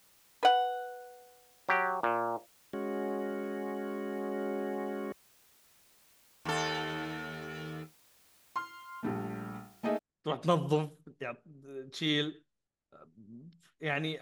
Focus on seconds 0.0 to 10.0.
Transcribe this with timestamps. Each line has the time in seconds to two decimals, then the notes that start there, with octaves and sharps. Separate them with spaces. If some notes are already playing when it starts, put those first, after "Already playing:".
0.43 B4 F#5
1.69 F#3 G4
2.03 A#2
2.73 G#3 C#4 F#4
6.45 D#2 A4
8.56 C6 F6
9.03 A#1 G3 A3
9.83 A3 A#3 D#4 G#4 D#5 E5